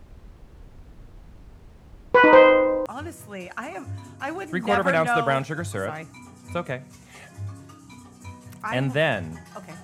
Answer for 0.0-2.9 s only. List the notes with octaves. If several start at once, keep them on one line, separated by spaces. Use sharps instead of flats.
B4
D#4
C5